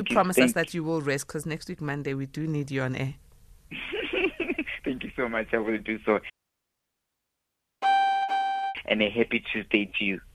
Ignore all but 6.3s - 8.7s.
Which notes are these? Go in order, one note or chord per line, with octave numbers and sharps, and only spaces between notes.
G5
G5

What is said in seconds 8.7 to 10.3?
And a happy Tuesday to you.